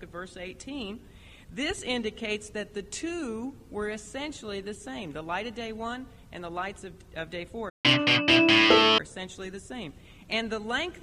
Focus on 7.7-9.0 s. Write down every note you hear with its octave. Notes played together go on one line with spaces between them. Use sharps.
C3 D4
B2
B2 E4
A2
A4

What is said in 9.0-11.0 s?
are essentially the same. And the length